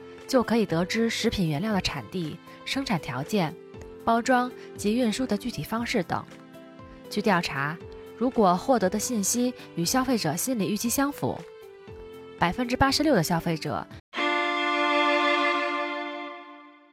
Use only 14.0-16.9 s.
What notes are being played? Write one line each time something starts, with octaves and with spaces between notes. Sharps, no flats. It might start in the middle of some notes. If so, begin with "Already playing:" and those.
D4 F4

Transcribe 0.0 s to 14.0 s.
就可以得知食品原料的产地、生产条件、包装及运输的具体方式等。据调查，如果获得的信息与消费者心理预期相符，百分之八十六的消费者